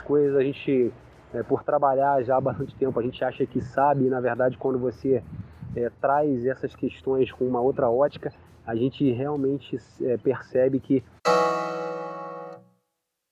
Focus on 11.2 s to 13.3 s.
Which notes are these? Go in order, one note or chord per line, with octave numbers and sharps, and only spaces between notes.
E3 F#3 C#4 D#4 B4 E5